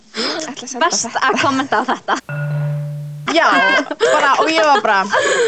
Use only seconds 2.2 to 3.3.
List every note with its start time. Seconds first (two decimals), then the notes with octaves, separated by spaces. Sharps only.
2.29 D3
2.50 D3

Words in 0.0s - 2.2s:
að Best þetta. að kommenta á þetta.